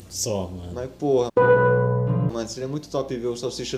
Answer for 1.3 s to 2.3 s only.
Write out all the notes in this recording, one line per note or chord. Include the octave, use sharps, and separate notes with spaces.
B1 B2 G#3 B4
D3 F3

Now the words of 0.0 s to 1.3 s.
Só, mano. Mas porra,